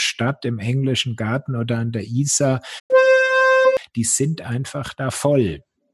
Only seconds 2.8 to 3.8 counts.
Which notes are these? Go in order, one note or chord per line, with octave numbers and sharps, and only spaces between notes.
C5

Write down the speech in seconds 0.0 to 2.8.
Stadt, im englischen Garten oder an der Isar,